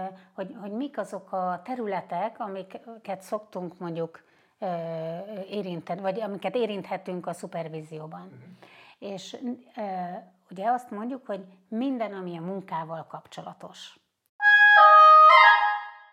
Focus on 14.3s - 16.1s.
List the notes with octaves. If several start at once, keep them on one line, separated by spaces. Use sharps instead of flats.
G#5
D#5
C6
A#5
G#5